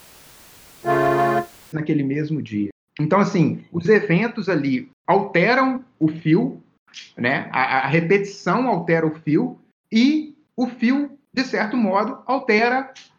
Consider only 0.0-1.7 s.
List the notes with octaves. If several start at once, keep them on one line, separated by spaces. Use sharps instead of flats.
C#3 A3 F4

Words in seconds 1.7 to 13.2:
naquele mesmo dia. Então, assim, os eventos ali alteram o fio, né? A, a repetição altera o fio e o fio, de certo modo, altera